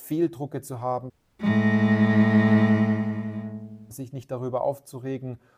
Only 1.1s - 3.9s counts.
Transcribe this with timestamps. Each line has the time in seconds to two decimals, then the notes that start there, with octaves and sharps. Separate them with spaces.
1.41 A2 G#3